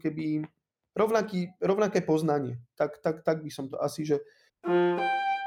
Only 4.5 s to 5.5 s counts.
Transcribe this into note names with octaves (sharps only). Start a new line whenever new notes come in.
F3
G5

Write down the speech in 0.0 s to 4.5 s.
keby rovnaký, rovnaké poznanie. Tak, tak, tak by som to asi, že,